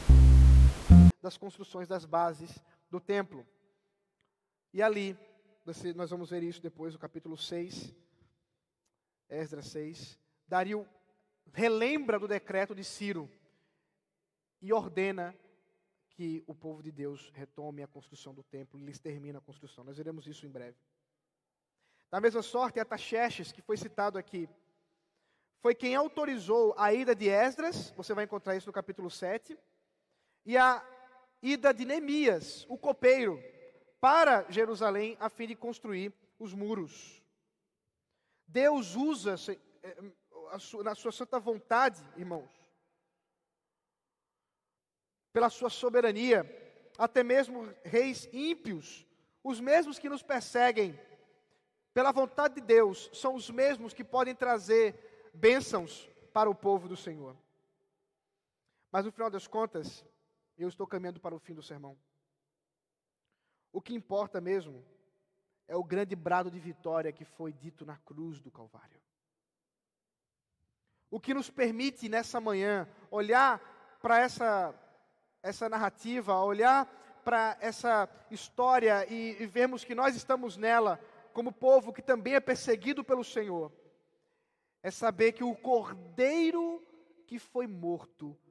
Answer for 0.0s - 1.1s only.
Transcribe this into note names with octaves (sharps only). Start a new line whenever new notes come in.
C2
E2 F3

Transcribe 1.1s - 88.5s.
das construções das bases do templo. E ali, nós vamos ver isso depois, no capítulo 6, Esdras 6. Dario relembra do decreto de Ciro e ordena que o povo de Deus retome a construção do templo e lhes termina a construção. Nós veremos isso em breve. Da mesma sorte, Ataxerxes, que foi citado aqui, foi quem autorizou a ida de Esdras, você vai encontrar isso no capítulo 7, e a ida de Neemias, o copeiro, para Jerusalém a fim de construir os muros. Deus usa eh, na sua santa vontade, irmãos, pela sua soberania, até mesmo reis ímpios, os mesmos que nos perseguem, pela vontade de Deus, são os mesmos que podem trazer bênçãos para o povo do Senhor. Mas no final das contas, eu estou caminhando para o fim do sermão. O que importa mesmo é o grande brado de vitória que foi dito na cruz do Calvário. O que nos permite nessa manhã olhar para essa, essa narrativa, olhar para essa história e, e vermos que nós estamos nela como povo que também é perseguido pelo Senhor, é saber que o cordeiro que foi morto